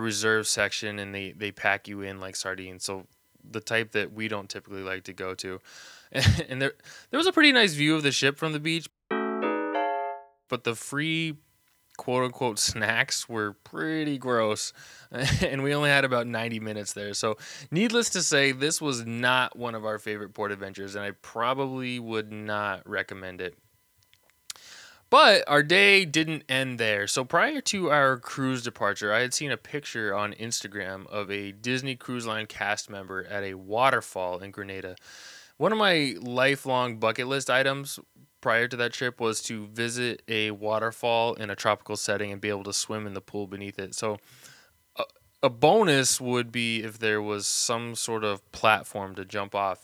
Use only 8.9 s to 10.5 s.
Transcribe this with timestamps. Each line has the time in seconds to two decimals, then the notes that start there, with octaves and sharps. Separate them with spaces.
9.11 A3 C#4 F#4 A4
9.42 D#4 G#4 B4 D5
9.73 G#4 C#5 F5 A5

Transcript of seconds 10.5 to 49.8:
but the free quote unquote snacks were pretty gross. and we only had about 90 minutes there. So, needless to say, this was not one of our favorite port adventures, and I probably would not recommend it. But our day didn't end there. So prior to our cruise departure, I had seen a picture on Instagram of a Disney Cruise Line cast member at a waterfall in Grenada. One of my lifelong bucket list items prior to that trip was to visit a waterfall in a tropical setting and be able to swim in the pool beneath it. So a, a bonus would be if there was some sort of platform to jump off